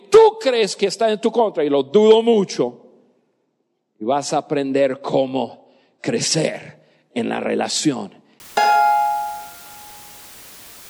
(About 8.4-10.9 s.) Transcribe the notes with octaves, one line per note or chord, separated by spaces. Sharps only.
F5 G#5